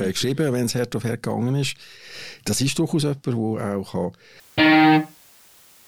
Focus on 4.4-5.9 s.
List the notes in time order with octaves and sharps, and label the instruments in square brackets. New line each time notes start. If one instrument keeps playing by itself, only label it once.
[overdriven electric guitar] D#3